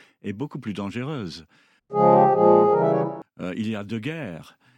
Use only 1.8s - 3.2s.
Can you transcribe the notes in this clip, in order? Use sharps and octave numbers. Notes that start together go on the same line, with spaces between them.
C#3 F3 G#3 G#4
G4
A#2 F3 G#3 G#4
C#3 E3 G3 A#4
E5
C#5
E4